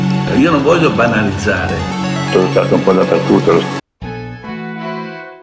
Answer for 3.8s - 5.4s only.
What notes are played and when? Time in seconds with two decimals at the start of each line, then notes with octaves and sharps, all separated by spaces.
4.01 A#1 B3 A4 G#5
4.44 E3 A3 F#4 B4
4.78 E4 F#4 C5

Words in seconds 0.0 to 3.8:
Io non voglio banalizzare. Sono stato un po' dappertutto.